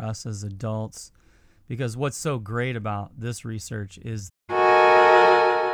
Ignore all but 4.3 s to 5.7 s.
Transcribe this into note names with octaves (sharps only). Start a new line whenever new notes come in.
F#4 A4 A#4 D#5 G#5